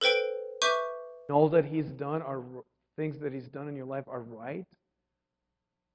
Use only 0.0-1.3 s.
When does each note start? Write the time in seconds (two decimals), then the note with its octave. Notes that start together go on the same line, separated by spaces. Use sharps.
0.01 A4 B4 C5 G5 D7
0.62 B4 E5 C#6 D6 G6 D#7